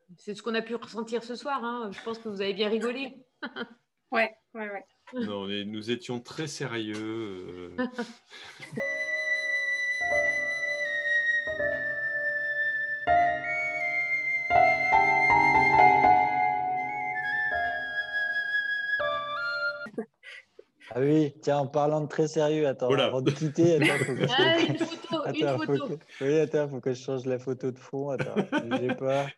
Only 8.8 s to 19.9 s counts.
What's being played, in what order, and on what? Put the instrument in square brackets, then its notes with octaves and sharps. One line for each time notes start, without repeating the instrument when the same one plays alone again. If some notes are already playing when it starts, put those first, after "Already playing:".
Already playing: [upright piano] C#5 D#5 [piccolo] B6
[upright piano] F5
D5 E5
[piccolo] A#6
[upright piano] D#5
[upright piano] D5 E5 [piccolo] A6
[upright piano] D#5 F5 [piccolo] A#6
[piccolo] B6
A#6
C#7
C7
[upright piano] F5
E5 F#5
G5 A5
G#5 A#5
G5 A5
A5
F#5 G#5
F#5 G#5
[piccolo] C7
C#7
C7
A6
G#6
A6
[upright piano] D#5 F5 [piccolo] G#6
[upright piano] D5 E5 [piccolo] D6
[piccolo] F6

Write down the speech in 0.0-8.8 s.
C'est ce qu'on a pu ressentir ce soir. Hein. Je pense que vous avez bien rigolé. ouais, ouais, ouais. Non, nous étions très sérieux.